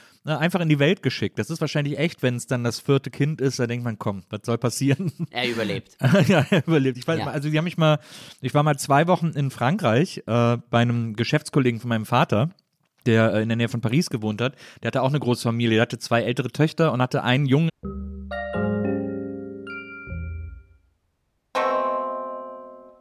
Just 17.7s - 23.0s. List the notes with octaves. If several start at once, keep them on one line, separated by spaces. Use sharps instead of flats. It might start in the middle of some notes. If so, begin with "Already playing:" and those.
D2 G3
D5 F5 F6 A#6
G#2 F#3 G#3 G#4 C5 F6
C#4 G4
F6 D7
A#1 E2
B2 G#3 A3 C4